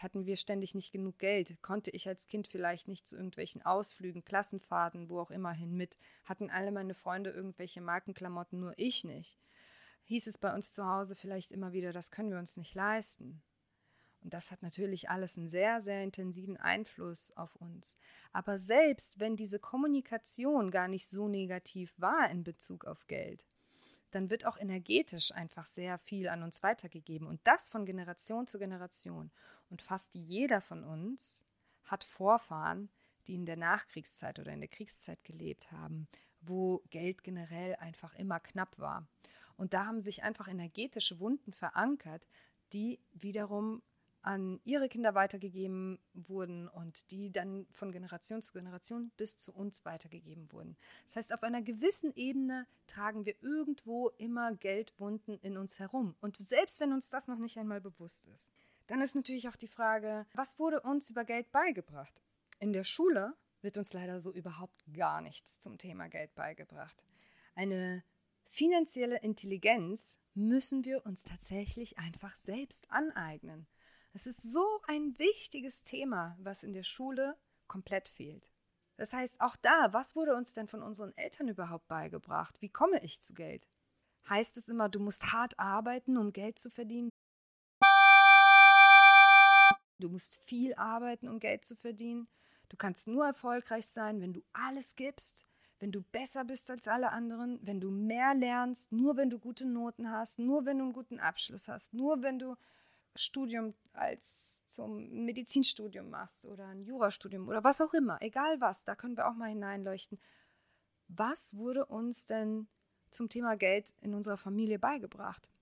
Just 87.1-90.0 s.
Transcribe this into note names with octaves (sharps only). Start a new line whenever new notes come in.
G5 D6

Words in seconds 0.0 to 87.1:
Hatten wir ständig nicht genug Geld? Konnte ich als Kind vielleicht nicht zu irgendwelchen Ausflügen, Klassenfahrten, wo auch immer hin mit? Hatten alle meine Freunde irgendwelche Markenklamotten, nur ich nicht? Hieß es bei uns zu Hause vielleicht immer wieder, das können wir uns nicht leisten? Und das hat natürlich alles einen sehr, sehr intensiven Einfluss auf uns. Aber selbst wenn diese Kommunikation gar nicht so negativ war in Bezug auf Geld, dann wird auch energetisch einfach sehr viel an uns weitergegeben und das von Generation zu Generation. Und fast jeder von uns hat Vorfahren, die in der Nachkriegszeit oder in der Kriegszeit gelebt haben, wo Geld generell einfach immer knapp war. Und da haben sich einfach energetische Wunden verankert, die wiederum an ihre Kinder weitergegeben wurden und die dann von Generation zu Generation bis zu uns weitergegeben wurden. Das heißt, auf einer gewissen Ebene tragen wir irgendwo immer Geldwunden in uns herum. Und selbst wenn uns das noch nicht einmal bewusst ist, dann ist natürlich auch die Frage, was wurde uns über Geld beigebracht? In der Schule wird uns leider so überhaupt gar nichts zum Thema Geld beigebracht. Eine finanzielle Intelligenz müssen wir uns tatsächlich einfach selbst aneignen. Es ist so ein wichtiges Thema, was in der Schule komplett fehlt. Das heißt, auch da, was wurde uns denn von unseren Eltern überhaupt beigebracht? Wie komme ich zu Geld? Heißt es immer, du musst hart arbeiten, um Geld zu verdienen?